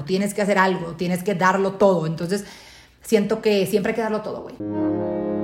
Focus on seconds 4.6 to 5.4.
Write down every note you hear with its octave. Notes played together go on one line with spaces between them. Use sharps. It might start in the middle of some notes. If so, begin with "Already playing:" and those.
Already playing: G#2
F3 D#4
G#3
G#2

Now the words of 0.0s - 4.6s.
Tienes que hacer algo, tienes que darlo todo. Entonces, siento que siempre hay que darlo todo, güey.